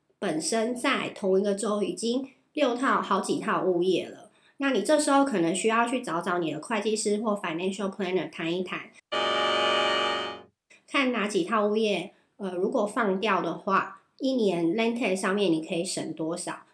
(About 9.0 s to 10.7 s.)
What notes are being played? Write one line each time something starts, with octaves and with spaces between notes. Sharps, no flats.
F#2 A#2 G#3 D5 D#5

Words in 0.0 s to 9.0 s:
本身在同一个州已经六套、好几套物业了。那你这时候可能需要去找找你的会计师或 financial planner 谈一谈，